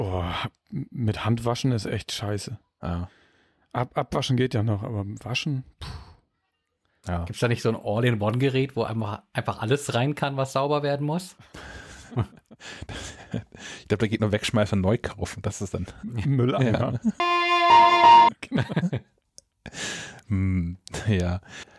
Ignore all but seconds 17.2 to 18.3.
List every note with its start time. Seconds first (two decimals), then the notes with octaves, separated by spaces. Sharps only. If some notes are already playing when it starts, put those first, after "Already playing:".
Already playing: F4
17.70 A#5
18.04 A#5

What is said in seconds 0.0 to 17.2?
Oh, mit Handwaschen ist echt scheiße. Ja. Ab, abwaschen geht ja noch, aber waschen, puh. Ja. Gibt es da nicht so ein All-in-One-Gerät, wo einfach, einfach alles rein kann, was sauber werden muss? ich glaube, da geht nur wegschmeißen und neu kaufen. Das ist dann Mülleimer.